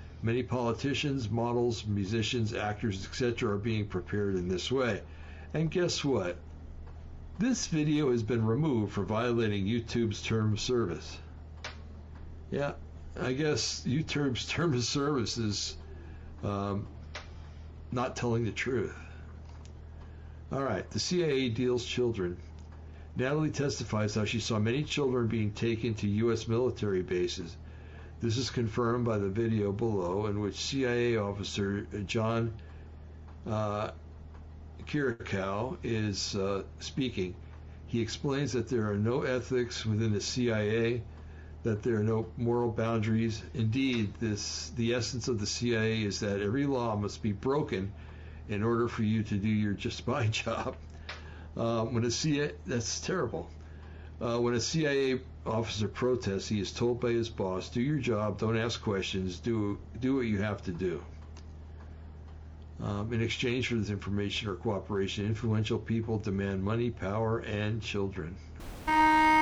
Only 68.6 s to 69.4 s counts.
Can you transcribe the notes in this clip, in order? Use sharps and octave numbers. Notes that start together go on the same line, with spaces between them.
D#4